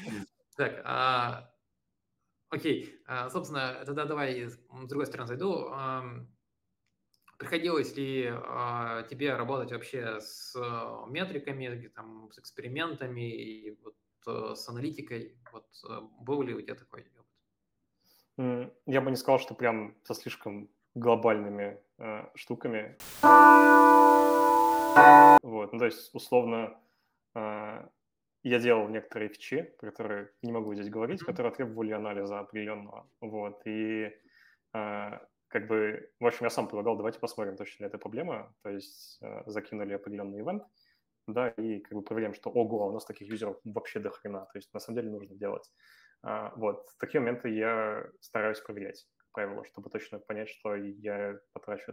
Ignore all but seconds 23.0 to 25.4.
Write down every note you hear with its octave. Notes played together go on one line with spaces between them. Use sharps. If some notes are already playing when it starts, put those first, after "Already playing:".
D4 E4 B4
D3 F#4 B4 F#5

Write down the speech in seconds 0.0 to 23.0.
Так, а, окей, а, собственно, тогда давай с другой стороны зайду. Приходилось ли а, тебе работать вообще с а, метриками, там, с экспериментами и вот, а, с аналитикой? Вот, был ли у тебя такой опыт? Я бы не сказал, что прям со слишком глобальными э, штуками.